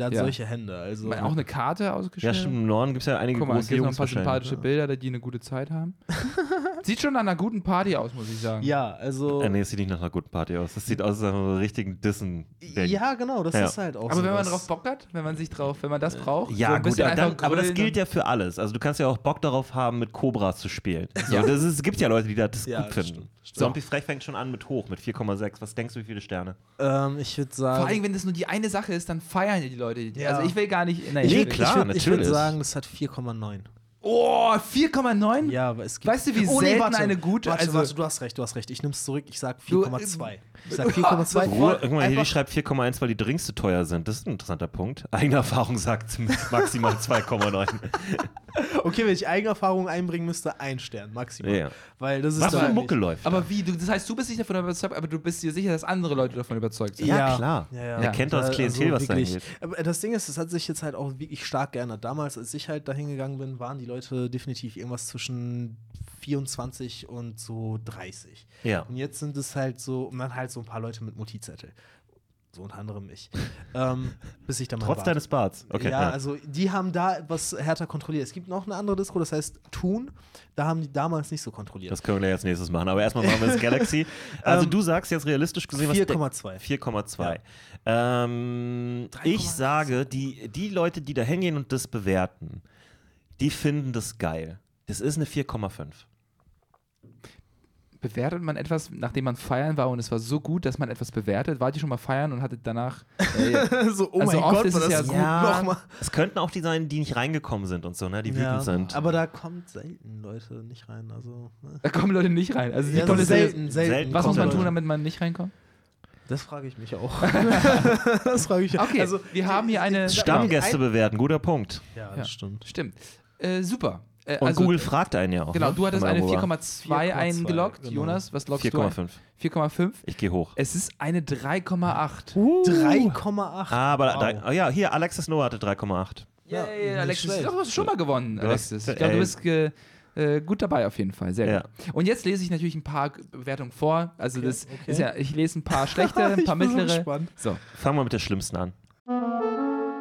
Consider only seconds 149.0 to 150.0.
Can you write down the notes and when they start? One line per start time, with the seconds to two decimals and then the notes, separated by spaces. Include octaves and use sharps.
149.09 B3
149.21 A#3
149.41 A4
149.57 C#4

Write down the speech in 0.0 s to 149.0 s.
der hat Ja. solche Hände. Also auch eine Karte Ja, ausgestellt. stimmt. Im Norden gibt es ja einige Guck mal, große sind noch ein Jungs paar sympathische. Bilder, die eine gute Zeit haben. Sieht schon nach einer guten Party aus, muss ich sagen. ja, also. Äh, nee, es sieht nicht nach einer guten Party aus. Das sieht aus als einem richtigen Dissen. ja, genau, das Ja. ist halt auch Aber wenn man drauf Bock hat, wenn man sich drauf, wenn man das braucht, Ja, so gut, dann, aber das gilt ja für alles. Also du kannst ja auch Bock darauf haben, mit Cobras zu spielen. So, Ja. das ist, es gibt ja Leute, die das Ja, gut das finden. stimmt. Zombie Frech fängt schon an mit hoch, mit 4,6. Was denkst du, wie viele Sterne? Ähm, ich würde sagen. Vor allem, wenn das nur die eine Sache ist, dann feiern ja die Leute. Ja. Also ich will gar nicht. Nein, ich Nee, will- würd- klar, ich würd, Ich würde natürlich. sagen, das hat 4,9. Oh, 4,9? Ja, aber es gibt. Weißt du, wie Oh, selten warte, eine gute- Warte, also- warte, du hast recht, du hast recht. Ich nehme es zurück. Ich sag Du, 4,2. Ich sag 4,2. Ruhe, guck mal, hier schreibt 4,1, weil die Drinks zu teuer sind. Das ist ein interessanter Punkt. Eigene Erfahrung sagt maximal 2,9. Okay, wenn ich Eigenerfahrung einbringen müsste, ein Stern maximal. Ja. Weil das ist Was für eine Mucke läuft. Aber wie? Du, das heißt, du bist nicht davon überzeugt, aber du bist dir sicher, dass andere Leute davon überzeugt sind. Ja, klar. Ja, ja. Er kennt doch das Also Klientel, was da wirklich. hingeht. Aber das Ding ist, es hat sich jetzt halt auch wirklich stark geändert. Damals, als ich halt dahin gegangen bin, waren die Leute definitiv irgendwas zwischen 24 und so 30. Ja. Und jetzt sind es halt so, und dann halt so ein paar Leute mit Multizettel. So unter anderem ich. ähm, bis ich dann mal Trotz warte. deines Barts. Okay. ja, also die haben da etwas härter kontrolliert. Es gibt noch eine andere Disco, das heißt Tun. Da haben die damals nicht so kontrolliert. Das können wir jetzt nächstes machen. Aber erstmal machen wir das Galaxy. Also Ähm, du sagst jetzt realistisch gesehen, was 4,2. 4,2. Ähm, 3,1. ich sage, die, die Leute, die da hingehen und das bewerten, die finden das geil. Das ist eine 4,5. Bewertet man etwas, nachdem man feiern war und es war so gut, dass man etwas bewertet? Wart ihr schon mal feiern und hattet danach. Äh, so, oh Also mein Gott, ist war es das ja gut. so- Nochmal. Es könnten auch die sein, die nicht reingekommen sind und so, ne? Die wütend Ja, sind. aber da kommt selten Leute nicht rein. Also, ne? da kommen Leute nicht rein. Also, die Ja, kommen so selten. selten, selten. Was muss kommen man tun, damit man nicht reinkommt? Das frage ich mich auch. das frage ich Okay, Also, wir haben hier eine. Stammgäste bewerten, guter Punkt. Ja, das Ja. stimmt. Stimmt. Äh, super. Äh, Und also, Google fragt einen ja auch. Genau, ne? du hattest eine irgendwo war. 4,2 4,2, eingeloggt. genau. Jonas, was loggst du ein? 4,5. 4,5. Ich gehe hoch. Es ist eine 3,8. 3,8. Ah, aber Wow. drei, oh ja, hier, Alexis Noah hatte 3,8. Ja, Yay, nicht Alexis, du hast schon mal gewonnen, Du hast- Alexis. Ich glaube, du bist ge, äh, gut dabei auf jeden Fall. Sehr Ja. gut. Und jetzt lese ich natürlich ein paar Bewertungen vor. Also das okay. ist ja, ich lese ein paar schlechte, ein paar Ich bin so mittlere. gespannt. So, Fangen wir mit der schlimmsten an.